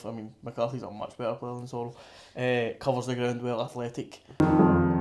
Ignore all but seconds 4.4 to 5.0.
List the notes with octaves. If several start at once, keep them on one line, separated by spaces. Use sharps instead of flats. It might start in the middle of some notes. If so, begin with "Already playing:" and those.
Already playing: F2 D#3
F2